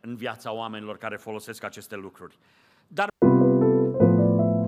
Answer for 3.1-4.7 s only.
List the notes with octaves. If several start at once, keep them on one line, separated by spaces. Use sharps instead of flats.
C3 G3 B3 F4 B4
B4
A4
C5
A2 F3 B3 B4
D5
E5